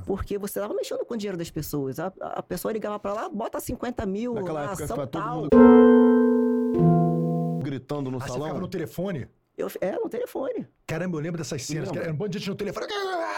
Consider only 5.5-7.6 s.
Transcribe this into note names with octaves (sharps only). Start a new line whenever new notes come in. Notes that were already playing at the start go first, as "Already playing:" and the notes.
B3 A4 A#4 C5
E3 F4